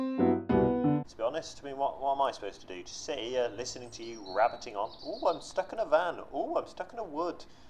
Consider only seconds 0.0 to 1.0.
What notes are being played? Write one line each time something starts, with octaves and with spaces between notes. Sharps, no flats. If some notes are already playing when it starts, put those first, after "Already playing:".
Already playing: C4
G2 F#3 B3 E4
C2 B2 G3 B3
D3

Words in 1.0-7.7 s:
To be honest, I mean, what, what am I supposed to do? Just sit here listening to you rabbiting on? Oh, I'm stuck in a van. Oh, I'm stuck in a wood.